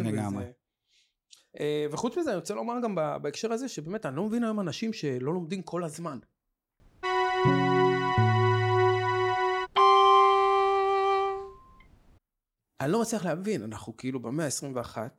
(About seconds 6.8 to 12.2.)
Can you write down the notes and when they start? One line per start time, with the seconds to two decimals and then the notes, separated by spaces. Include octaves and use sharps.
7.03 F#4 B5
7.45 C3 F3 C#4
8.17 A2
9.77 G4 C6